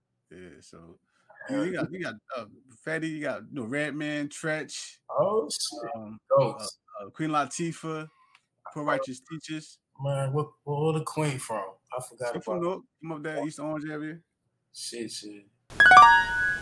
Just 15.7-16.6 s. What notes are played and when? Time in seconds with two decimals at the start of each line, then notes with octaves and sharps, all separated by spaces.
15.80 G#6
15.86 F#6
15.91 F#5
15.97 D6
16.02 A#5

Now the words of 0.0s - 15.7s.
Yeah. So yeah, you got you got uh, Fetty, you got you know, Redman, Treach. Oh. Um, uh, uh, Queen Latifah, Poor Righteous Teachers. Man, what where the Queen from? I forgot. She from North, from up there, East Orange area. Shit, shit